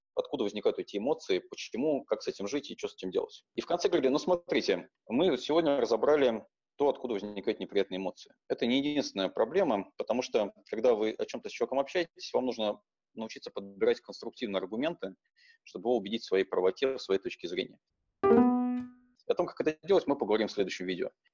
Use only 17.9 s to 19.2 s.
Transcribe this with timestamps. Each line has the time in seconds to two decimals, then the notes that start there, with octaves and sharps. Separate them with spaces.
18.23 G4
18.30 A#3
18.37 B3